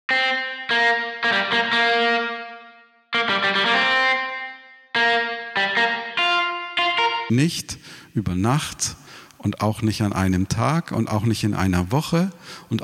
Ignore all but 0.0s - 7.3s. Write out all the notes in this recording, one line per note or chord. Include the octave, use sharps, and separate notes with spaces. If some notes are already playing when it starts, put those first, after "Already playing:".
C4
A#3
A#3
G3
A#3
A#3
A#3
G3
G3
G3
A#3
C4
A#3
G3
A#3
F4
F4
A#4